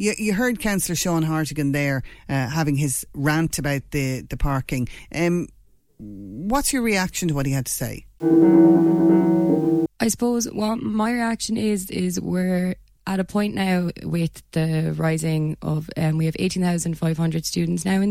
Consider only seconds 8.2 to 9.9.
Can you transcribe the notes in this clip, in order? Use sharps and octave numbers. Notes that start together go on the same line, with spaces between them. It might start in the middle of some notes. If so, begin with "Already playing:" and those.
Already playing: D#3 E3
E3
F#3
E3
F#3
E3
F#3
E3
F#3
E3
D#3
E3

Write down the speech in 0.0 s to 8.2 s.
You, you heard Councillor Sean Hartigan there uh, having his rant about the the parking. Um, what's your reaction to what he had to say?